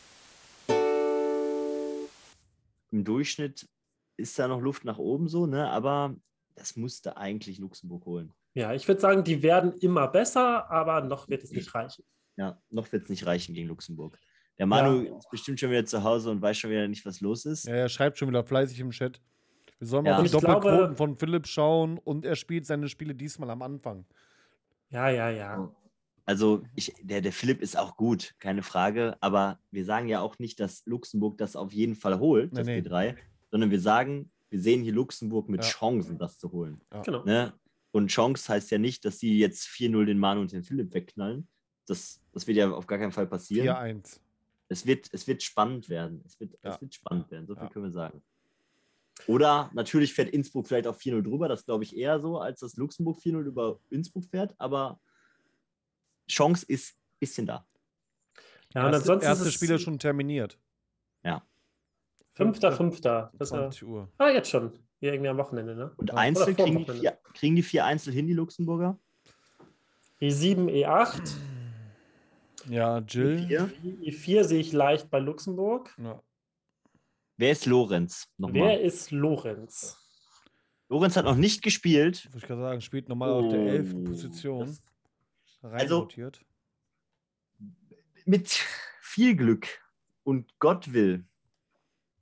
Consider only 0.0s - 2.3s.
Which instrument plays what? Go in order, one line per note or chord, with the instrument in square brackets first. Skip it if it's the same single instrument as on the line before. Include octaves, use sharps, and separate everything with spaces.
[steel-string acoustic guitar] D4 F#4 A4 D5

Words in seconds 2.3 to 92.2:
im Durchschnitt ist da noch Luft nach oben so, ne? Aber das musste eigentlich Luxemburg holen. Ja, ich würde sagen, die werden immer besser, aber noch wird es nicht reichen. Ja, noch wird es nicht reichen gegen Luxemburg. Der Manu ja. ist bestimmt schon wieder zu Hause und weiß schon wieder nicht, was los ist. Ja, er schreibt schon wieder fleißig im Chat. Wir sollen mal ja. auf die Doppelquoten glaube, von Philipp schauen und er spielt seine Spiele diesmal am Anfang. Ja, ja, ja. Also ich, der, der Philipp ist auch gut, keine Frage. Aber wir sagen ja auch nicht, dass Luxemburg das auf jeden Fall holt, nee, das nee. P3, sondern wir sagen, wir sehen hier Luxemburg mit ja. Chancen, das zu holen. Ja. Genau. Ne? Und Chance heißt ja nicht, dass sie jetzt 4-0 den Manu und den Philipp wegknallen. Das, das wird ja auf gar keinen Fall passieren. 4-1. Es wird, es wird spannend werden. Es wird, ja. es wird spannend werden, so viel können wir sagen. Oder natürlich fährt Innsbruck vielleicht auf 4-0 drüber, das glaube ich eher so, als dass Luxemburg 4-0 über Innsbruck fährt, aber Chance ist ein bisschen da. Ja, und ansonsten erste Spiele schon terminiert. Ja. Fünfter, fünfter. 20 Uhr. Ah, jetzt schon. Hier irgendwie am Wochenende, ne? Und ja. Einzel kriegen die, vier, kriegen die vier Einzel hin, die Luxemburger? E7, E8. Ja, Jill. E4, E4 sehe ich leicht bei Luxemburg. Ja. Wer ist Lorenz? Nochmal. Wer ist Lorenz? Lorenz hat noch nicht gespielt. Würde ich gerade sagen, spielt normal oh. auf der 11. Position. Also, mit viel Glück und Gott will,